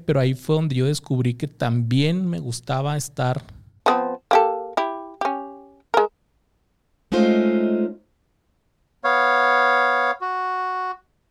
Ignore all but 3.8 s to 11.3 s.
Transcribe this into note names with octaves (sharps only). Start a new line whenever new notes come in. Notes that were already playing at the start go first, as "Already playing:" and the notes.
F3 B3 C4
A#3 G4 A4
E4 G4
C#4 G4
G#3 A#4
G#3 A3 C#4 D#4 F4 C5
B3 C#5 F5
F#4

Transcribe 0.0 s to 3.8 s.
pero ahí fue donde yo descubrí que también me gustaba estar